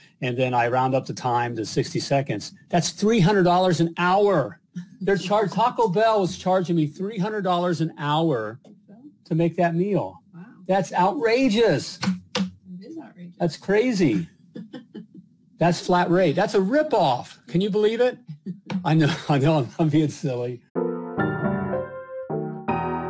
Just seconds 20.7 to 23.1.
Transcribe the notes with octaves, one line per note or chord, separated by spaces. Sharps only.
F3 B3 A4 A#4
B1 G#2 D#3 G3 F6 A6
F#1 D2 G2
C5
D#3 F#3 A3
E2 B2 G5 A#5 D#7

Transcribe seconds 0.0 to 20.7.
and then I round up the time to 60 seconds? That's three hundred dollars an hour. They're charged. Taco Bell was charging me three hundred dollars an hour to make that meal. Wow. That's outrageous. It is outrageous. That's crazy. That's flat rate. That's a ripoff. Can you believe it? I know. I know. I'm, I'm being silly.